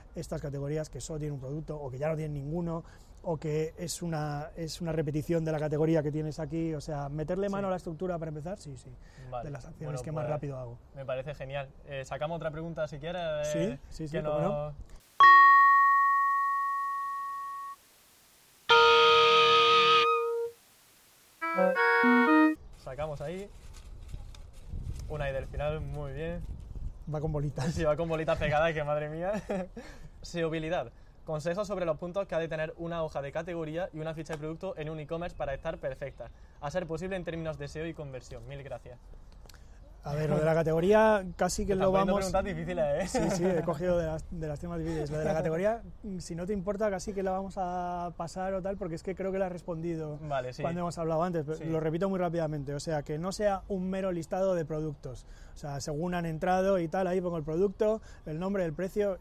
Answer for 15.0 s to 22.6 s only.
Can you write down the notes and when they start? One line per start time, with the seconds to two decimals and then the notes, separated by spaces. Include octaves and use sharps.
15.20 C#6 A#6
18.70 F4 A#4 D#5 D#6
21.42 E4
21.56 F#3 C5
21.76 F#4 A#4 G#6
22.03 B3
22.27 D#4 D#5